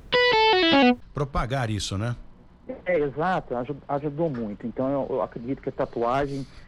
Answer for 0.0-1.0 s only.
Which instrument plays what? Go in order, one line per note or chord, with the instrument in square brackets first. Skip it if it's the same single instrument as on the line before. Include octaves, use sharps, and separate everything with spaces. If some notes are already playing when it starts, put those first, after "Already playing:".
[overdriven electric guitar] B4
A4
F#4
E4
C#4
B3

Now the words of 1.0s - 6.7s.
propagar isso, né? É, exato, ajudou muito. Então eu, eu acredito que a tatuagem